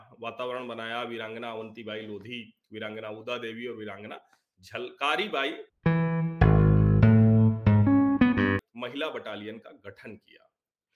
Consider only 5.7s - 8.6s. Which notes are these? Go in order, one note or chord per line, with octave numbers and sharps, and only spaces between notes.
E3
G#1
A2
G#2
C#4
B3
G2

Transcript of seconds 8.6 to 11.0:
महिला बटालियन का गठन किया।